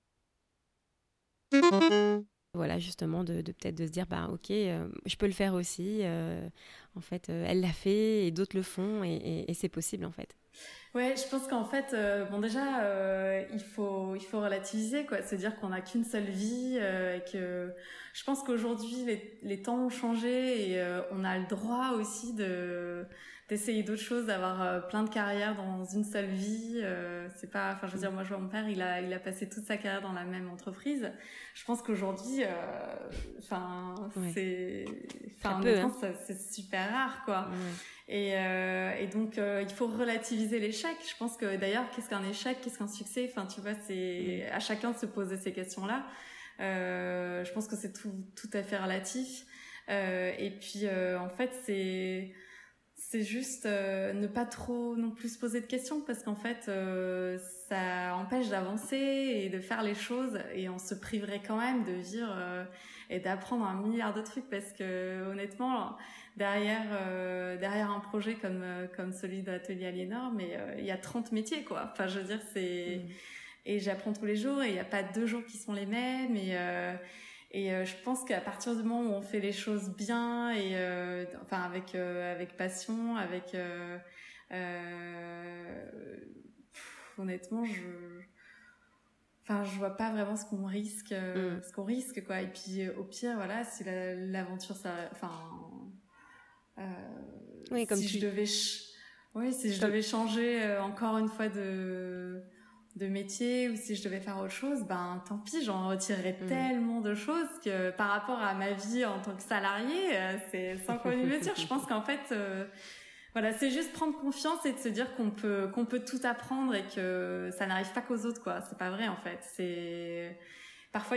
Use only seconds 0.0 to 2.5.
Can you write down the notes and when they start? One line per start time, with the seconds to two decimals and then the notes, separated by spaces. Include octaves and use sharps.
1.53 C#4
1.62 F4
1.71 G3
1.80 E4
1.90 G#3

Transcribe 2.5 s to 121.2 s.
voilà justement de, peut-être de se dire bah ok euh, je peux le faire aussi euh, en fait euh, elle l'a fait et d'autres le font et, c'est possible en fait ouais je pense qu'en fait bon déjà il faut il faut relativiser quoi se dire qu'on n'a qu'une seule vie et que je pense qu'aujourd'hui les, les, temps ont changé et on a le droit aussi de d'essayer d'autres choses, d'avoir euh, plein de carrières dans une seule vie. Euh, c'est pas, enfin, je veux dire, moi, je vois mon père, il a, il a passé toute sa carrière dans la même entreprise. Je pense qu'aujourd'hui, euh, enfin, c'est, enfin, hein. c'est super rare, quoi. Et, euh, et donc, euh, il faut relativiser l'échec. Je pense que d'ailleurs, qu'est-ce qu'un échec, qu'est-ce qu'un succès? Enfin, tu vois, c'est à chacun de se poser ces questions-là. je pense que c'est tout, tout à fait relatif. et puis, en fait, c'est c'est juste euh, ne pas trop non plus se poser de questions parce qu'en fait euh, ça empêche d'avancer et de faire les choses et on se priverait quand même de vivre euh, et d'apprendre un milliard de trucs parce que honnêtement derrière derrière un projet comme comme celui de l'atelier Aliénor mais il y a 30 métiers quoi enfin je veux dire c'est mmh. et j'apprends tous les jours et il n'y a pas deux jours qui sont les mêmes et et euh, je pense qu'à partir du moment où on fait les choses bien et euh, enfin avec euh, avec passion, avec honnêtement, je enfin je vois pas vraiment ce qu'on risque mm. ce qu'on risque quoi et puis au pire voilà si l'aventure ça enfin oui, comme si je devais oui si je devais changer encore une fois de de métier ou si je devais faire autre chose, ben tant pis, j'en retirerais mm. tellement de choses que par rapport à ma vie en tant que salarié, euh, c'est sans commune mesure. je pense qu'en fait, euh, voilà, c'est juste prendre confiance et de se dire qu'on peut qu'on peut tout apprendre et que ça n'arrive pas qu'aux autres, quoi. C'est pas vrai en fait. C'est parfois